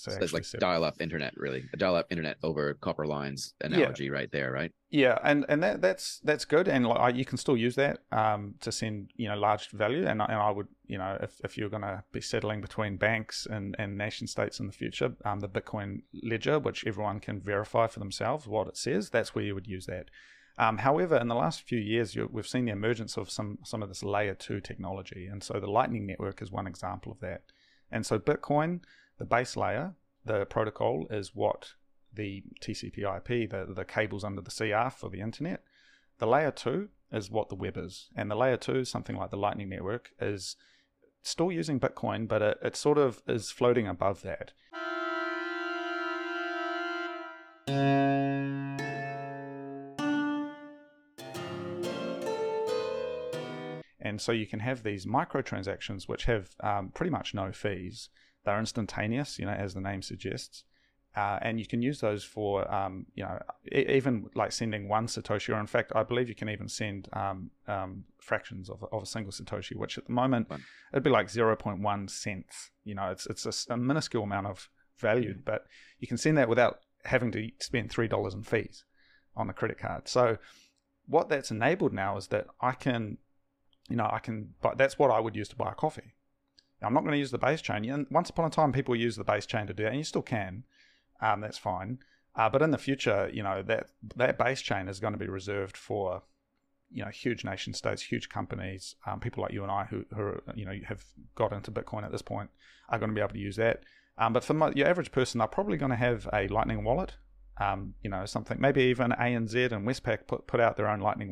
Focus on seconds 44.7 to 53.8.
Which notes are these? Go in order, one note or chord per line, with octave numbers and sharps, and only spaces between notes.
E4 F4 F5 G5 B5
C#3
A4
D4
A2 C3
F2 G#2 C#3 F3
F3 G3 A3 A#3 C#4 C5
G3 A4
D#2 B4 C5 D#5
D#3 B3 G4